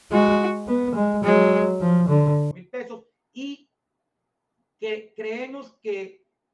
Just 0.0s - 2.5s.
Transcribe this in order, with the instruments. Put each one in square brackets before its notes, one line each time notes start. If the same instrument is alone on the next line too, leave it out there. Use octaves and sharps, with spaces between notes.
[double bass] G#3 [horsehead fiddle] F#4
[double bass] B3
G#3
[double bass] F#3 [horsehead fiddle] G#3
[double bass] F3
D3